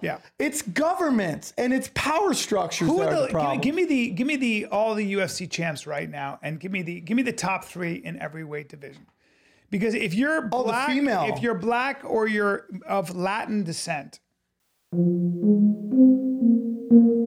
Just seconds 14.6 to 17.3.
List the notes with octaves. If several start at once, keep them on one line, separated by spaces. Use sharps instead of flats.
F3
G#3
C4
A#3
A#3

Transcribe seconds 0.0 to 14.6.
Yeah. It's governments and it's power structures Who are the, the give, me, give me the give me the all the UFC champs right now, and give me the give me the top three in every weight division. Because if you're Oh, black, female. if you're black or you're of Latin descent,